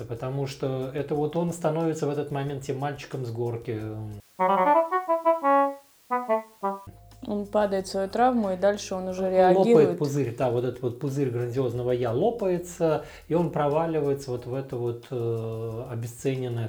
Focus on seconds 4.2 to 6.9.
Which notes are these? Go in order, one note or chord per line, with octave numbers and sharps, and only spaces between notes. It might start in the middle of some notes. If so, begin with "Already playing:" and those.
F#3
G3
F#3
D4
E4
F#4
E4
E4
C#4
B3
A3
G3